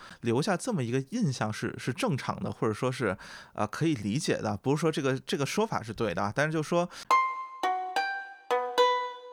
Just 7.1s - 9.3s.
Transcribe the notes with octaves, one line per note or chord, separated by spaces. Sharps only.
C6
F#4
G5
B3
B4